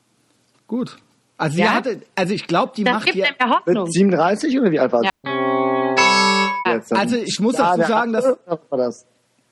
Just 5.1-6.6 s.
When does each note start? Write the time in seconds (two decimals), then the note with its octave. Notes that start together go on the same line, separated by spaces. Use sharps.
5.26 C3 C#4
5.98 G3 A4 C#5 B5 C#7